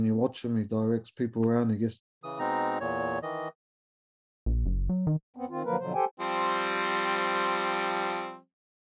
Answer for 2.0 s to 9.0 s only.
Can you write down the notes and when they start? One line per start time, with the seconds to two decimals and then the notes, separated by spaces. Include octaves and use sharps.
2.23 C#3 E3 D#6
2.39 B2 G#3 C4 D#4 A#5
2.80 E2 A#2 C#5
3.22 D#3 E3 D#5
4.46 A#1
4.66 F#1
4.89 F#3
5.07 D#3
5.36 F2 B3 C4
5.49 D#3 C4 F4
5.64 D3 F3 F#3 A#3 A#4 B4
5.79 B2 D3 F3 F#3 C5
5.94 G4 A4 C5 G5 G#5
6.20 F3 G3 C4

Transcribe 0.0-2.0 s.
and you watch him, he directs people around. He gets